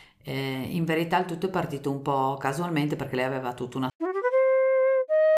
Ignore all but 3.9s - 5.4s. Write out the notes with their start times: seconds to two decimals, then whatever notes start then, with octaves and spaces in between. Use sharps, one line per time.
4.00 E4
4.05 F#4
4.14 G4
4.23 B4
4.31 C5
5.09 D#5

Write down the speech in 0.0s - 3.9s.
Eh, in verità il tutto è partito un po' casualmente perché lei aveva tutta una